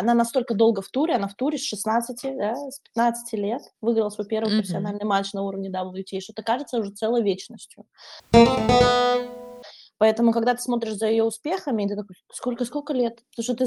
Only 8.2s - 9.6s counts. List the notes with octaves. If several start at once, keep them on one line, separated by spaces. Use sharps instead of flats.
A#3
C4
A3
B3
B3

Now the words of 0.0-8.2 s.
Она настолько долго в туре, она в туре с 16, да, с 15 лет выиграла свой первый Мгм. профессиональный матч на уровне WTA, что-то кажется уже целой вечностью.